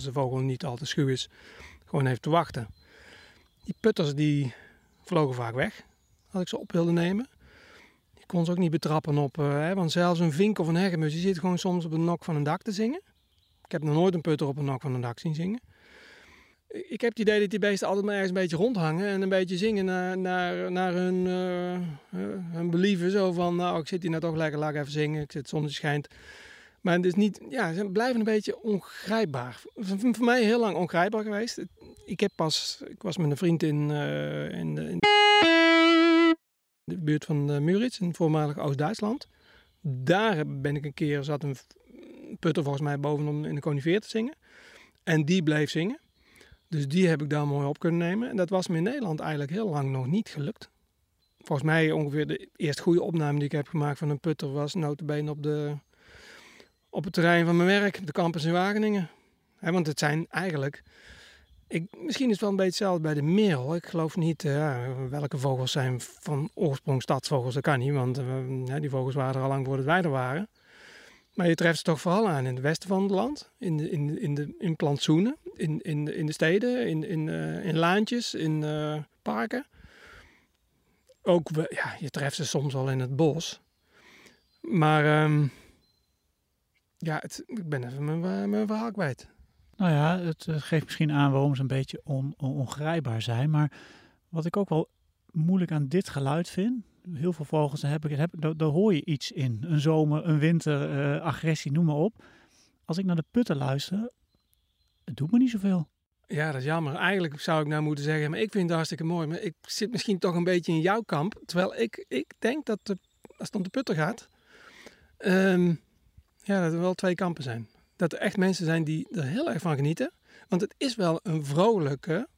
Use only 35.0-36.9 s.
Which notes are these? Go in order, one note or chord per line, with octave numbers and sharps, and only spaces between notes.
G#4
E4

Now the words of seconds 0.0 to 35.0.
de vogel niet al te schuw is, gewoon even te wachten. Die putters die vlogen vaak weg. Als ik ze op wilde nemen. Je kon ze ook niet betrappen op. eh, hè, want zelfs een vink of een hegemus. Die zit gewoon soms op een nok van een dak te zingen. Ik heb nog nooit een putter op een nok van een dak zien zingen. Ik heb het idee dat die beesten altijd maar ergens een beetje rondhangen en een beetje zingen naar, naar, naar hun, eh, hun believen. Zo van, nou, ik zit hier nou toch lekker, laat ik even zingen, ik zit, zonnetje schijnt. Maar is niet, ja, ze blijven een beetje ongrijpbaar. Voor mij heel lang ongrijpbaar geweest. Ik heb pas, ik was met een vriend in, eh, in, de, in